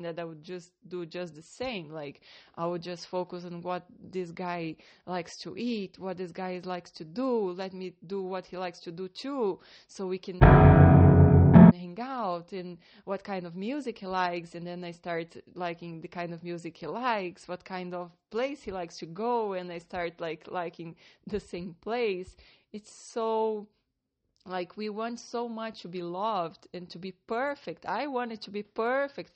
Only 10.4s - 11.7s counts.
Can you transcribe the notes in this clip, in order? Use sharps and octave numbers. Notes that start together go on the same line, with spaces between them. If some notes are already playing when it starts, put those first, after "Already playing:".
F#1 F2 D3
A#2 F3 A3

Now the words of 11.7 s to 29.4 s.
hang out and what kind of music he likes. And then I start liking the kind of music he likes, what kind of place he likes to go, and I start like liking the same place. It's so like we want so much to be loved and to be perfect. I wanted to be perfect